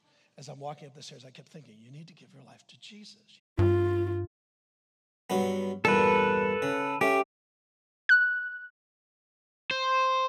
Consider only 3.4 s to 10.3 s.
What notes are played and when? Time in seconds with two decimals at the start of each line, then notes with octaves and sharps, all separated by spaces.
3.59 G2 F4
5.30 G2 F#3 B3
5.85 E2 G2 A#2 A4 B4
6.62 C#3
7.01 A3 C#4 G4
8.09 F#6
9.71 C5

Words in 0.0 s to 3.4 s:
as I'm walking up the stairs, I kept thinking, you need to give your life to Jesus.